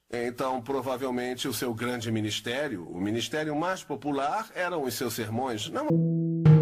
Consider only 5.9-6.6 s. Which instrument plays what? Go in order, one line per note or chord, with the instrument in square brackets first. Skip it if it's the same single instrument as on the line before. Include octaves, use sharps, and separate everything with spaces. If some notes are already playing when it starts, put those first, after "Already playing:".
Already playing: [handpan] E3
D#3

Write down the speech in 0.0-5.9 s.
então, provavelmente, o seu grande ministério, o ministério mais popular, eram os seus sermões, não